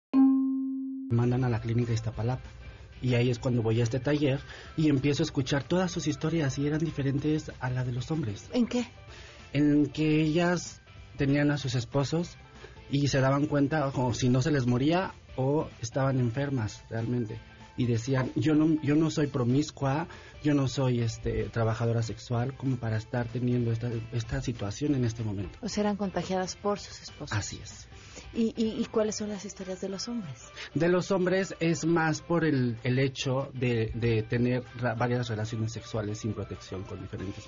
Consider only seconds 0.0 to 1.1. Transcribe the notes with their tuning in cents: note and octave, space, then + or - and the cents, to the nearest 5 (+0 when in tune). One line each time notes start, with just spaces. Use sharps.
C4 +30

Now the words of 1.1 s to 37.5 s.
mandan a la clínica de Iztapalapa. Y ahí es cuando voy a este taller y empiezo a escuchar todas sus historias y eran diferentes a la de los hombres. ¿En qué? En que ellas tenían a sus esposos y se daban cuenta como si no se les moría o estaban enfermas realmente y decían yo no yo no soy promiscua yo no soy este trabajadora sexual como para estar teniendo esta esta situación en este momento O sea, eran contagiadas por sus esposos. así es ¿Y, y, y cuáles son las historias de los hombres? De los hombres es más por el, el hecho de, de tener ra- varias relaciones sexuales sin protección con diferentes